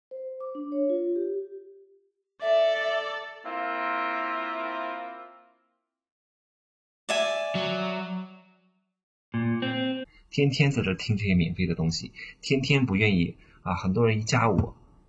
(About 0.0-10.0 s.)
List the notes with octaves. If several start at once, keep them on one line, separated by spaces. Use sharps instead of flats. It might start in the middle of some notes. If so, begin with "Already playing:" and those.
C5
D6
D4
C#5
F4
G4
A4 D5 E5
A#3 C4 E4 F4
D5 E5 G#5
F#3
A#2
C4